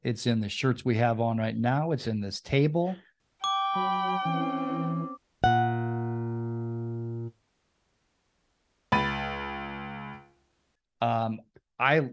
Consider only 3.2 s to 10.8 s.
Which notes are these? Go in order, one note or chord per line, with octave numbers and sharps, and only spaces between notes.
G5 D6
F#3 B5
E3 C4 C#4
A#2 F#5
C#2 B5 A6 D#7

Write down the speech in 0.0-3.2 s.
It's in the shirts we have on right now. It's in this table.